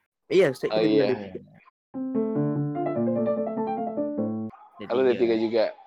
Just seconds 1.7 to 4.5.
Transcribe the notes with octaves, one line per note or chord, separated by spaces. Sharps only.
C4
A3
D3
D3
F4 F5
E5
A#2 D5
C5
A3 D5
D5
A3 D5
E5
A3 A5
G5
A3 F5
E5
D4 D5
A2 C5